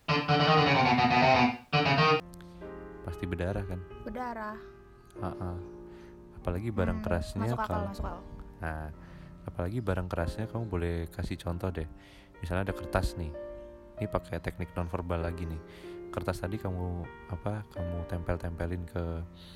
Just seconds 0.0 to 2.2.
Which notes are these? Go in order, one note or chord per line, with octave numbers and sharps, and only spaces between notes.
D3
D3
D3
D#3
D3
C#3
C3
B2
B2
B2
C3
B2
D3
C#3
D#3